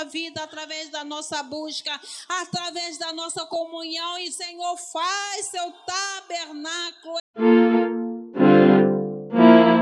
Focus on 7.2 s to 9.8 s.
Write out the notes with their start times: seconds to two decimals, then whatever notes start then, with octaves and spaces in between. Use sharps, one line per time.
7.40 A#3 F4 A4
8.38 D3 G3 C4 F4
9.36 F3 A#3 E4